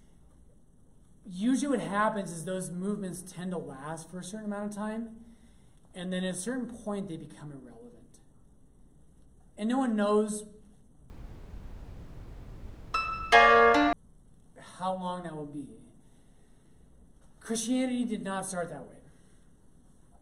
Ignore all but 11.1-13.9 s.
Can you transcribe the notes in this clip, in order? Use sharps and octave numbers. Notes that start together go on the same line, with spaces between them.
E6
A#3 C#5 D5 G#5
D4